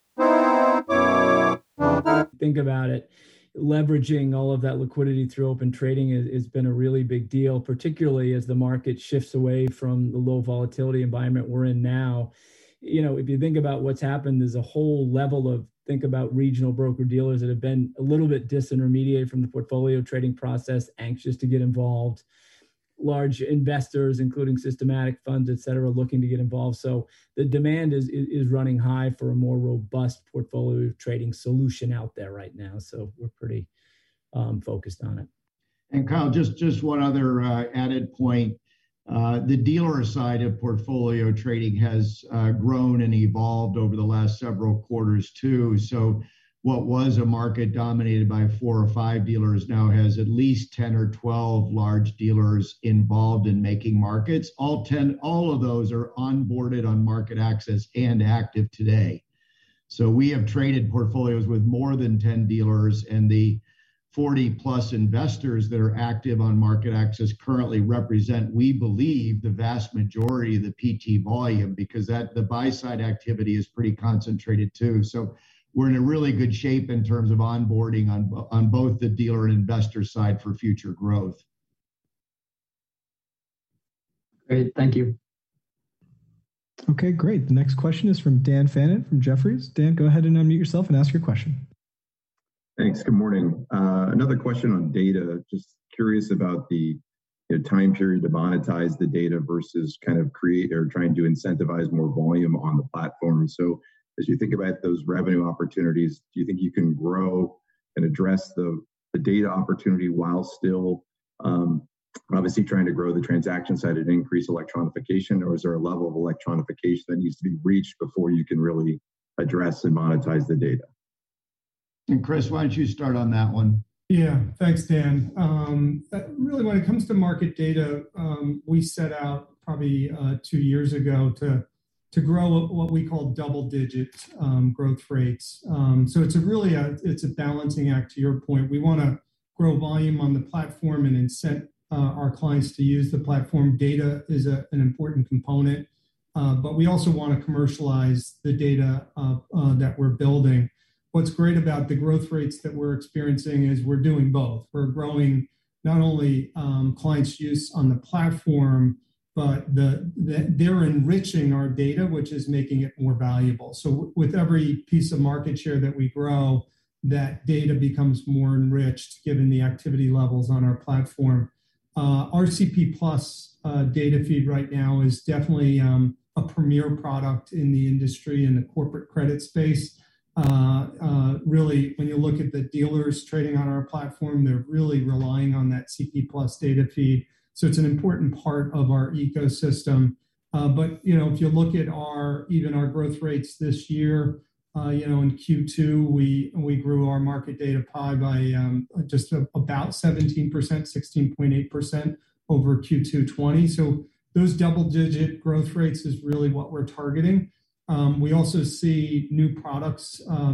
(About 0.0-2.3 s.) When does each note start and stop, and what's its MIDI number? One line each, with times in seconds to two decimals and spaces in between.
0.19 0.79 59
0.19 0.79 60
0.19 0.79 63
0.19 0.79 64
0.19 0.79 72
0.89 1.53 42
0.89 1.53 47
0.89 1.53 64
0.89 1.53 73
0.89 1.53 86
1.80 1.99 41
1.80 1.99 49
1.80 1.99 52
1.80 1.99 62
2.06 2.21 39
2.06 2.21 50
2.06 2.21 63
2.06 2.21 64
2.06 2.21 89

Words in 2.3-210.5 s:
think about it, leveraging all of that liquidity through open trading has been a really big deal, particularly as the market shifts away from the low volatility environment we're in now. You know, if you think about what's happened, there's a whole level of think about regional broker dealers that have been a little bit disintermediated from the portfolio trading process, anxious to get involved. Large investors, including systematic funds, et cetera, looking to get involved. So the demand is is running high for a more robust portfolio trading solution out there right now. So we're pretty um, focused on it. And Kyle, just just one other uh, added point. Uh, the dealer side of portfolio trading has uh, grown and evolved over the last several quarters too. So what was a market dominated by four or five dealers now has at least 10 or 12 large dealers involved in making markets. All 10, all of those are onboarded on MarketAxess and active today. So we have traded portfolios with more than 10 dealers and the 40 plus investors that are active on MarketAxess currently represent, we believe, the vast majority of the PT volume because that the buy side activity is pretty concentrated too. So we're in a really good shape in terms of onboarding on, on both the dealer and investor side for future growth. Great, thank you. Okay, great. The next question is from Dan Fannon from Jefferies. Dan, go ahead and unmute yourself and ask your question. Thanks. Good morning. Uh, another question on data. Just curious about the you know, time period to monetize the data versus kind of create or trying to incentivize more volume on the platform. So as you think about those revenue opportunities, do you think you can grow and address the, the data opportunity while still um, obviously trying to grow the transaction side and increase electronification, or is there a level of electronification that needs to be reached before you can really address and monetize the data? And Chris, why don't you start on that one? Yeah, thanks, Dan. Um, really, when it comes to market data, um, we set out probably uh, two years ago to to grow what we call double-digit um, growth rates. Um, so it's a really a, it's a balancing act. To your point, we want to grow volume on the platform and incent uh, our clients to use the platform. Data is a, an important component, uh, but we also want to commercialize the data uh, uh that we're building what's great about the growth rates that we're experiencing is we're doing both. We're growing not only um, clients' use on the platform, but the, the, they're enriching our data, which is making it more valuable. So with every piece of market share that we grow, that data becomes more enriched given the activity levels on our platform. Uh, RCP Plus uh, data feed right now is definitely um, a premier product in the industry in the corporate credit space. Uh, uh, really, when you look at the dealers trading on our platform, they're really relying on that CP Plus data feed. So it's an important part of our ecosystem. Uh, but you know, if you look at our even our growth rates this year, you know, in Q2 we grew our market data pie by um, just about 17%, 16.8% over Q2 20. So those double-digit growth rates is really what we're targeting. Um, we also see new products uh,